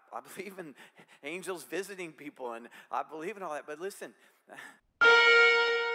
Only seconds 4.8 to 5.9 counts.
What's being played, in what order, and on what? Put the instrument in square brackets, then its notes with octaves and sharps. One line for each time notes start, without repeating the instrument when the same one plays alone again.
[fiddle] A#4 F#5 [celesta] F6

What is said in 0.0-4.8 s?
I believe in angels visiting people, and I believe in all that. But listen,